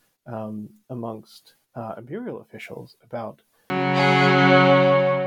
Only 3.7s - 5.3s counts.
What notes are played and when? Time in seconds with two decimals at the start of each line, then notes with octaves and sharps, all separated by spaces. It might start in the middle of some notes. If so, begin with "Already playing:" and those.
Already playing: C#3 F#3
3.95 G#4
4.36 C#4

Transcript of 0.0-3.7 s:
um, amongst uh, imperial officials about